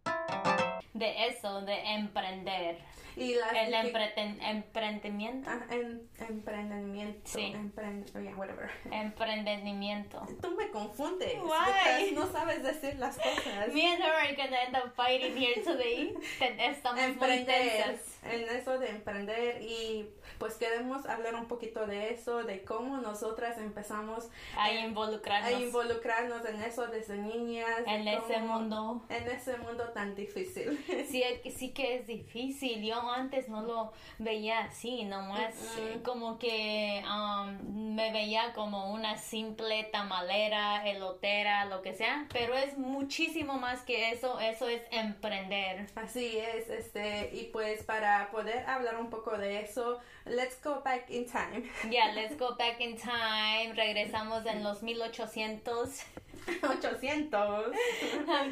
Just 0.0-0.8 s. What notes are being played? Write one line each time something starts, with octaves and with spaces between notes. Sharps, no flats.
E4 F4
F#3 G3
F3 G3 G4 G#4 A5
F#3 C5 E5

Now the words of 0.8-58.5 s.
de eso, de emprender. Y las El que- emprendimiento. Ah, en, emprendimiento. Sí. Emprend- oh, yeah, whatever. Emprendimiento. Tú me confundes. Why? No sabes decir las cosas. Me and her are gonna end up fighting here today. Estamos emprender, en eso de emprender y pues queremos hablar un poquito de eso, de cómo nosotras empezamos A eh, involucrarnos. a involucrarnos en eso desde niñas. de En ese cómo- mundo. En ese mundo tan difícil. Sí, sí que es difícil. Yo antes no lo veía así, nomás Mm-mm. como que um, me veía como una simple tamalera, elotera, lo que sea. Pero es muchísimo más que eso. Eso es emprender. Así es, este, y pues para poder hablar un poco de eso, let's go back in time. Ya, let's go back in time. Regresamos en los 1800. 800. I'm